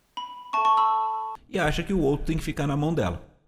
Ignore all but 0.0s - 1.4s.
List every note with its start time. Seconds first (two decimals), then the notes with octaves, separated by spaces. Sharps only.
0.17 B5
0.53 E5 A5 C#6
0.57 A4
0.65 A5 C#6
0.77 B5 E6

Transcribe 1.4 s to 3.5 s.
e acha que o outro tem que ficar na mão dela.